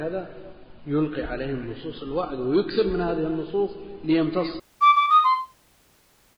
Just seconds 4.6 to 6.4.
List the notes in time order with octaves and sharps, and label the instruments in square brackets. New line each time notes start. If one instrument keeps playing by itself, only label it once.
[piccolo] D6
D6
D#6
C6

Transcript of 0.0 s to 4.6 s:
كذا يلقي عليهم نصوص الوعد ويكثر من هذه النصوص ليمتص